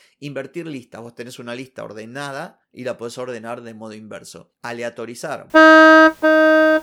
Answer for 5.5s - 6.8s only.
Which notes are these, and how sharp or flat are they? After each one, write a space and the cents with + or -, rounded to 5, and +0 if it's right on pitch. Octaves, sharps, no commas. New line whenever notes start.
D#4 +30
D#4 +10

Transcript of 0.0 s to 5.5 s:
invertir listas. Vos tenés una lista ordenada y la podés ordenar de modo inverso. Aleatorizar.